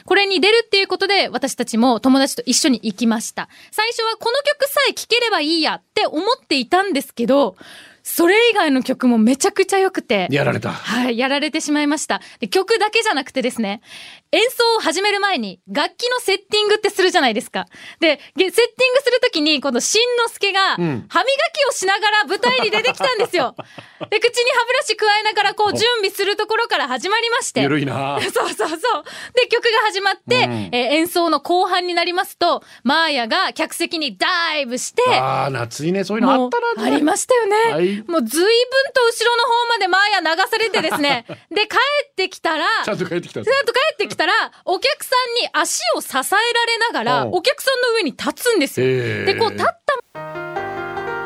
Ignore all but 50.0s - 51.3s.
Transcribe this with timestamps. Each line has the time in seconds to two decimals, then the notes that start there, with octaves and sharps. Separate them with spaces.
50.15 D#3 D#4
50.35 F4
50.56 G#1 G4
50.77 F4
50.96 G#1 G4
51.07 A#4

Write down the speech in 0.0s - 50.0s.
これに出るっていうことで、私たちも友達と一緒に行きました。最初はこの曲さえ聴ければいいやって思っていたんですけど、それ以外の曲もめちゃくちゃ良くて。やられた。はい、やられてしまいました。で、曲だけじゃなくてですね、演奏を始める前に楽器のセッティングってするじゃないですか。で、げセッティングするときに、このしんのすけが、歯磨きをしながら舞台に出てきたんですよ。で、口に歯ブラシ加えながら、こう、準備するところから始まりまして。ゆるいな。そうそうそう。で、曲が始まって、えー演奏の後半になりますと、マーヤが客席にダイブして、ああ、夏いね。そういうのあったな。もうありましたよね。はいもう随分と後ろの方までマーヤ流されてですね。で、帰ってきたら、ちゃんと帰ってきたんちですゃんと帰ってきたら、お客さんに足を支えられながら、うんお客さんの上に立つんですよ。で、こう立ったま